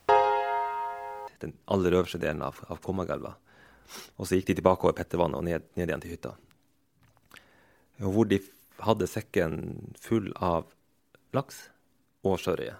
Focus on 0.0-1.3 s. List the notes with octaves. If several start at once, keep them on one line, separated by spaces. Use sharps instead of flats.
G#4 C5 F5 G#5 A#5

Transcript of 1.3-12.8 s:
den aller øverste delen av, av Kommagelva. Og så gikk de tilbake over Pettervannet og ned, ned, igjen til hytta. Og hvor de hadde sekken full av laks og sjørøye.